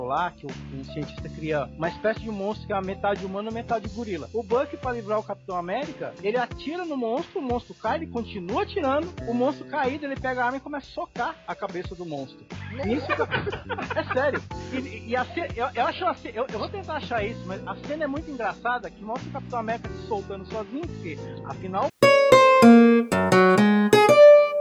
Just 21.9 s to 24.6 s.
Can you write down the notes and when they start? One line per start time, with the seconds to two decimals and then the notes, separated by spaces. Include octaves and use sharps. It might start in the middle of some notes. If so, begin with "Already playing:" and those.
22.03 C#5
22.32 C5
22.62 A#3
23.12 F#2
23.32 F#3
23.58 G#3
23.93 G#4
24.09 D5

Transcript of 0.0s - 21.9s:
lá, que o, um cientista cria uma espécie de monstro que é metade humano e metade gorila. O Buck, para livrar o Capitão América, ele atira no monstro, o monstro cai, ele continua atirando, o monstro caído, ele pega a arma e começa a socar a cabeça do monstro. Isso é sério. E, e a cena, eu, eu, acho eu, eu vou tentar achar isso, mas a cena é muito engraçada que mostra o Capitão América se soltando sozinho, porque afinal o